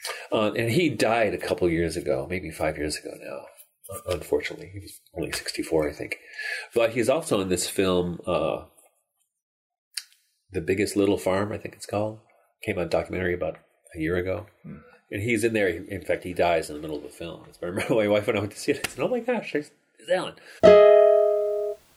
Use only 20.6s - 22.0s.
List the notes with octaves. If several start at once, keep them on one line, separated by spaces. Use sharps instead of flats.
G#4 D#5 E5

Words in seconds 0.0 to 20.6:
Uh, and he died a couple years ago, maybe five years ago now. Unfortunately, he was only 64, I think. But he's also in this film, uh, The Biggest Little Farm, I think it's called. Came out documentary about a year ago. And he's in there. In fact, he dies in the middle of the film. I remember my wife and I went to see it. I said, "Oh my gosh, there's, there's Alan."